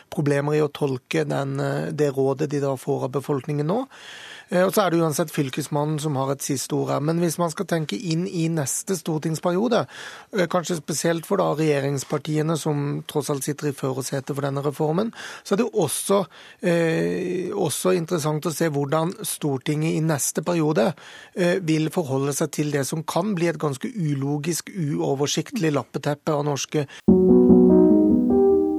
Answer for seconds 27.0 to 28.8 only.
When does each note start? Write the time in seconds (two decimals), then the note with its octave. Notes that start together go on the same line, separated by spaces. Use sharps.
27.08 F#3
27.29 B3
27.49 F#3
27.69 D#4
27.89 G#3
28.10 B3
28.30 G4
28.50 D#4